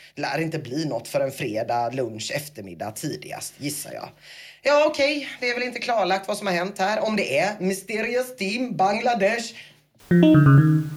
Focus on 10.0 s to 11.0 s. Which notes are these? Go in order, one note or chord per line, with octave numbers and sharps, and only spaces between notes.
F3
D#4
D3
C#3
D#3